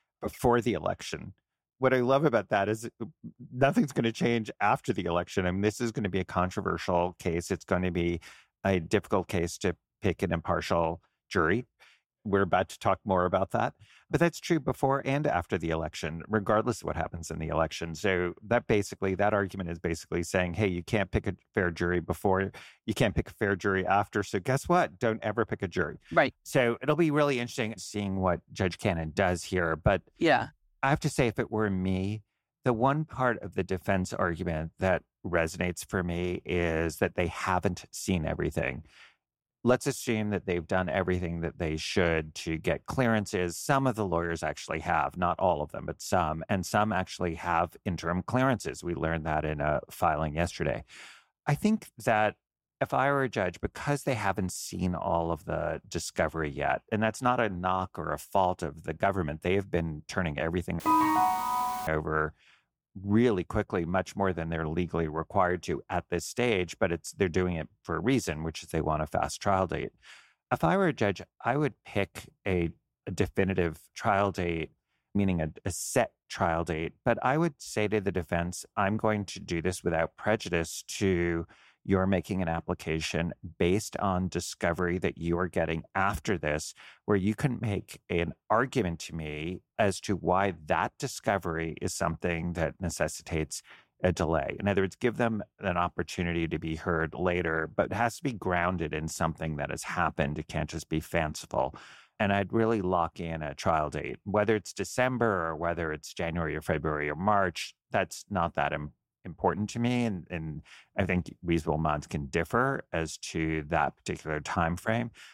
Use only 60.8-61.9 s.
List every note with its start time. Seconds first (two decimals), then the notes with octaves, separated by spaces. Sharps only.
60.86 D#4 B5 D#6
61.01 A#5 C#6
61.16 F#5 A#5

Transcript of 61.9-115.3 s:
over really quickly, much more than they're legally required to at this stage, but it's they're doing it for a reason, which is they want a fast trial date. If I were a judge, I would pick a, a definitive trial date, meaning a, a set trial date. But I would say to the defense, I'm going to do this without prejudice to you're making an application based on discovery that you are getting after this, where you can make an argument to me as to why that discovery is something that necessitates a delay. In other words, give them an opportunity to be heard later, but it has to be grounded in something that has happened. It can't just be fanciful. And I'd really lock in a trial date, whether it's December or whether it's January or February or March. That's not that Im- important to me. And, and I think reasonable minds can differ as to that particular time frame.